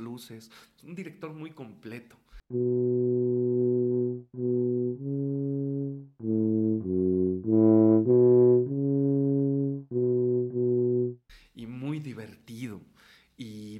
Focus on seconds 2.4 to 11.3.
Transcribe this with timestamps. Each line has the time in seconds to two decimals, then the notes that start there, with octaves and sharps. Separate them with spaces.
2.52 B2
4.36 B2
4.98 C#3
6.22 A2
6.83 F#2
7.45 A2
8.07 B2
8.68 C#3
9.92 B2
10.52 B2